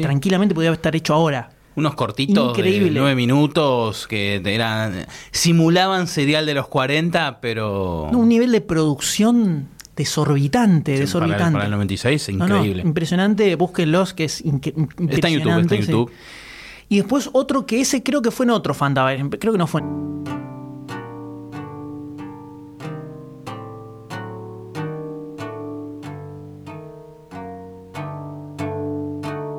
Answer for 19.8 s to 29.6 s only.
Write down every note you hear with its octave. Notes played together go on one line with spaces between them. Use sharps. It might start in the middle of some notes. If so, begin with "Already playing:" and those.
Already playing: F#2 D3 A3 D4 G4
C3 G3 D4
A#2 G3 D4 F#4
G2 D3 G3 D4 F#4
A#2 G3 D4
C3 D#3 G3 C4
A2 G3 C4 G4
A2 F#3 C4 F#4
D#3 G3 D4 F#4
A2 A3 D4 F#4
G2 D3 G3
D#3 A3 D#4
F#2 F#3 A#3
G2 D3 A3 D#4 G4
G2 D3 A3
D3 A3 D#4 F#4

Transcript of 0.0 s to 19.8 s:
tranquilamente podría estar hecho ahora. Unos cortitos de Increíble. nueve minutos que eran simulaban serial de los 40, pero No, un nivel de producción desorbitante, Sí, desorbitante. Para, el- para el 96, No, no, increíble. impresionante, búsquenlos, que es impresionante. Está en YouTube, está en sí. YouTube. Y después otro que ese creo que fue en otro Fantabaire, creo que no fue